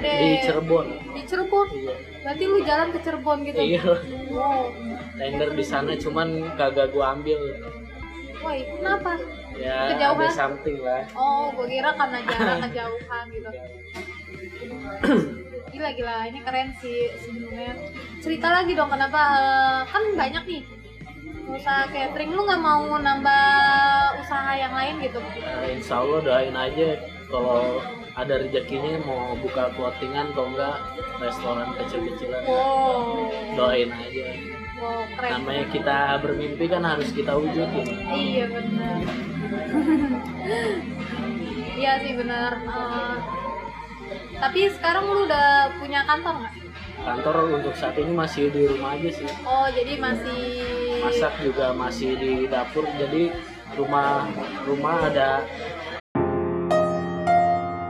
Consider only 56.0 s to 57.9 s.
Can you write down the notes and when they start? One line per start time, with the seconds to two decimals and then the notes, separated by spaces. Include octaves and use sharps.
56.15 F2 C3 F3 G#3
56.71 D#5
57.27 F5